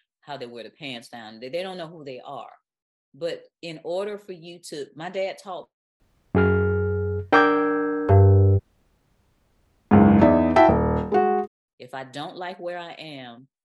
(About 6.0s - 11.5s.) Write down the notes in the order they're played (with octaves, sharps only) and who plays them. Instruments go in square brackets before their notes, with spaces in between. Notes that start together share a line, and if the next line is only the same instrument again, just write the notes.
[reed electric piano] F#2 G#4 F6
[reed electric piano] D4 A#4 E6 [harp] G5 D6 G#6
[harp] G2
[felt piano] F#1 C#2 G#2
E2 D#4 D5 E5
E4 F#4 E5 G5 A5
D#1
G#3 F#4